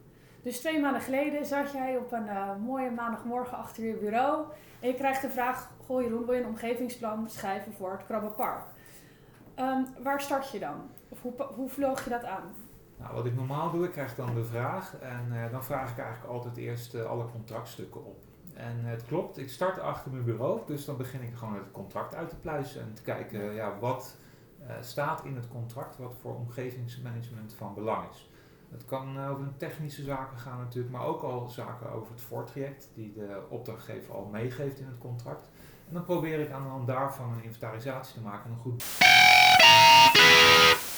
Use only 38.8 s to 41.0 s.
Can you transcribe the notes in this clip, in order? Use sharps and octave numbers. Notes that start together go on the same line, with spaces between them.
F#5 G5
E5 A#5
G#4 B4